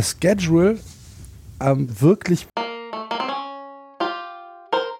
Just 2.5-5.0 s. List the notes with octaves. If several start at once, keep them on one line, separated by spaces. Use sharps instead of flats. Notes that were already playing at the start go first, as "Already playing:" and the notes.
A#3
A3
A#3
C4
C#4
F4 G4
A#4 C5